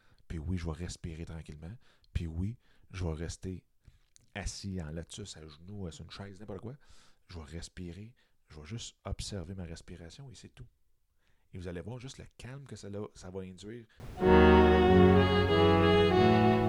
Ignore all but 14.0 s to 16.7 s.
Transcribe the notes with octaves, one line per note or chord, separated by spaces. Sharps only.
D#2 D#3 F#3 F#4
F#2 C#3 F#3
G#4
F#2 E3 G#4
G#4
A2 E3 F#4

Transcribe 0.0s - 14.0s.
Puis oui, je vais respirer tranquillement. Puis oui, je vais rester assis en lotus, à genoux, sur une chaise, n'importe quoi je vais respirer, je vais juste observer ma respiration et c'est tout. Et vous allez voir juste le calme que ça, va induire